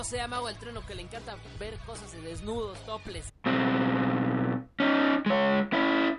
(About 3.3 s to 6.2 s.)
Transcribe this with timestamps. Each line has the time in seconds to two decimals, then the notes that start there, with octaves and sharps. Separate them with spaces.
3.46 B1 C4
4.80 C#4 D#4
5.26 G#3 C#5
5.73 C#4 E4